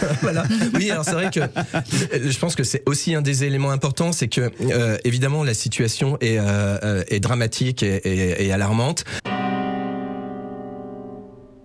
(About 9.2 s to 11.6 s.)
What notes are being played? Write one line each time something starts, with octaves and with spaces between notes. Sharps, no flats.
G#2 B2 G3 G#3 C4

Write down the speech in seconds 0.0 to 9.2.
voilà. Oui, alors c'est vrai que je pense que c'est aussi un des éléments importants, c'est que euh, évidemment, la situation est, euh, euh, est dramatique et, et, et, alarmante,